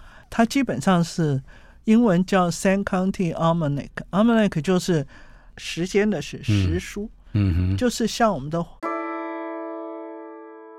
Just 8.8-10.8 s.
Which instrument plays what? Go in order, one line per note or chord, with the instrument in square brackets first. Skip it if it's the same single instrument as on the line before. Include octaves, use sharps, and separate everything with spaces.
[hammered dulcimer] E4 A4 D5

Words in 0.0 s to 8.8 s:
它基本上是 英文叫 Sand County Almanac，Almanac 就是 时间的是时书，嗯哼，就是像我们的